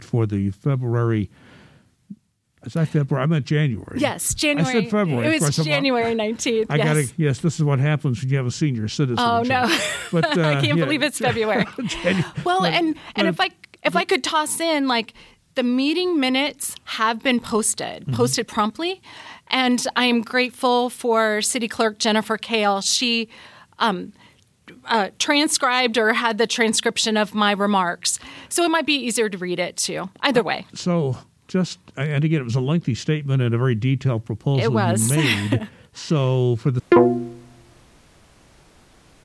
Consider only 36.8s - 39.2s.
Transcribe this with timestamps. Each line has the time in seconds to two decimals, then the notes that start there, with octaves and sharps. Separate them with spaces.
36.92 B2 F4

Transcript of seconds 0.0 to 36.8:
for the February. Is that February? I meant January. Yes, January. I said February. It was January nineteenth. I yes. got to. Yes, this is what happens when you have a senior citizen. Oh no! But I uh, can't yeah. believe it's February. Janu- well, but- and and but- if I if I could toss in like the meeting minutes have been posted, Mm-hmm. posted promptly, and I am grateful for City Clerk Jennifer Kehl. She. Um, uh, transcribed or had the transcription of my remarks. So it might be easier to read it too. Either way. So just and again, it was a lengthy statement and a very detailed proposal It was. you made. so for the